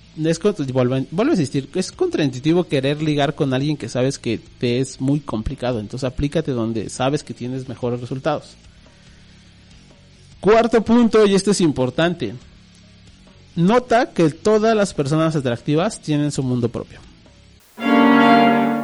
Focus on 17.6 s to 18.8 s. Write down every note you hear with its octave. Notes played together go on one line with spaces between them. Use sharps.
D3 G3 A#3 C#4 F5
F5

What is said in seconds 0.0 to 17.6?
es vuelvo, a insistir, es contraintuitivo querer ligar con alguien que sabes que te es muy complicado, entonces aplícate donde sabes que tienes mejores resultados. Cuarto punto, y esto es importante. Nota que todas las personas atractivas tienen su mundo propio.